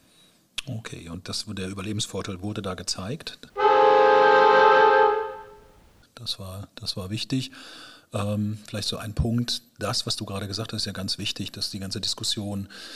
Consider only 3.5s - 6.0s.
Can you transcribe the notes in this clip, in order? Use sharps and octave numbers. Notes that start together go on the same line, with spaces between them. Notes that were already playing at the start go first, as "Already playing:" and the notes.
G#4 A4 C5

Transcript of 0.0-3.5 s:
Okay, und das, der Überlebensvorteil wurde da gezeigt.